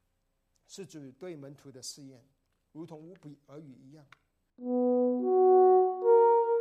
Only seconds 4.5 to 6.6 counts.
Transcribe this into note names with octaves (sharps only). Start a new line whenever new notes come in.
B3
F#4
A#4